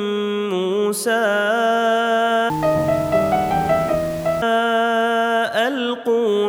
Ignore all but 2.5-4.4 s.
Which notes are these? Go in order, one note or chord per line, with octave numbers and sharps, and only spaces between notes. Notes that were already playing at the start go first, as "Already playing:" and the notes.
Already playing: D#3 A5
D#5
F#1
E5
G3 E5
F#5
E2 G5
E5
E3 D#5
E5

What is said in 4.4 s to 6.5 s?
ألقوا